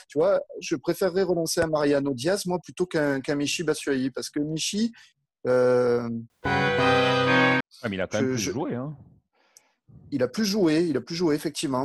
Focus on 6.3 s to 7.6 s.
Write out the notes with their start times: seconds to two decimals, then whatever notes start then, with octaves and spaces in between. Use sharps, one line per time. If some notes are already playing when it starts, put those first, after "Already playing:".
6.45 G2 C#3 F#3 B4 F#5 G5
6.78 G2 C3 C5 D#5 G5
7.26 F3 C4 D#4 C#5 G5